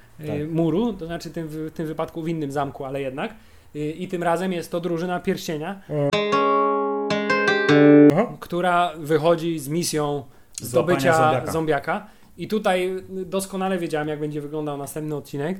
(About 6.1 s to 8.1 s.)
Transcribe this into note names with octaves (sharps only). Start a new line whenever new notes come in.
G#3
C#4
G#3
C5
G4
D3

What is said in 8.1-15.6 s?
która wychodzi z misją zdobycia zombiaka. zombiaka. I tutaj doskonale wiedziałem, jak będzie wyglądał następny odcinek.